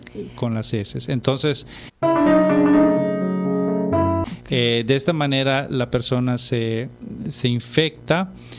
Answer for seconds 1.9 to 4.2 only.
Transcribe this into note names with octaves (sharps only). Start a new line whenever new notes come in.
C#3 E4
D4
F#3 D#4
C#3 D4
D4
A3 D#4
C#3
F#3
C#3
A3
F#2 E4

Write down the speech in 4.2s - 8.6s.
eh, de esta manera la persona se, se infecta